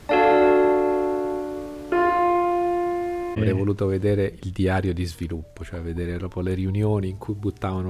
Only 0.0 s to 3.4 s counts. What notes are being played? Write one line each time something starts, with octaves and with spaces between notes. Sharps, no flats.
D4 F#4 A4 F5 A5
F4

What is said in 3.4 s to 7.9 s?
avrei voluto vedere il diario di sviluppo, cioè vedere proprio le riunioni in cui buttavano